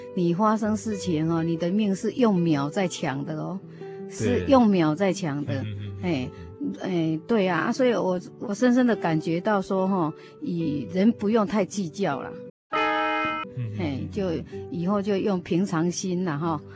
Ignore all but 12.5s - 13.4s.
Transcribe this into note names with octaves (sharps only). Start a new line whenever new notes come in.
D#4 A4 D#5 G#5 E6 C7 D#7